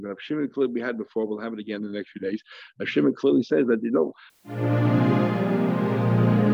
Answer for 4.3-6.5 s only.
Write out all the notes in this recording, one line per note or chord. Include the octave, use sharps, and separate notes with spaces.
A#2 F3 G#3 D4 F4
C3 F3 G#3 F4 G#4
A#2 G3
C3 F3 G#3
A#2 F3 G#3 G4 A#4
D3 F3 G#3 F4 G#4